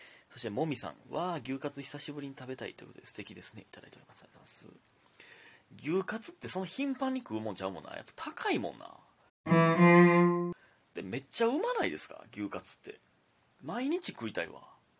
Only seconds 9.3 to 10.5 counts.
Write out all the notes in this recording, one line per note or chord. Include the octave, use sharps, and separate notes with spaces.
E3
F3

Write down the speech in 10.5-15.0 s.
で、めっちゃうまないですか？牛カツって。毎日食いたいわ。